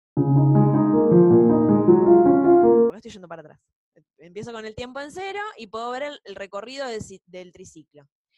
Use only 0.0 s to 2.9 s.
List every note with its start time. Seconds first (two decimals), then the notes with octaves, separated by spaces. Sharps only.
0.17 C#3
0.36 D#4
0.55 G#3
0.74 D#4
0.93 A#3
1.11 F3
1.30 A#2
1.49 D#4
1.69 G#3
1.88 F#3
2.06 F4
2.25 C#4
2.44 F4
2.63 A#3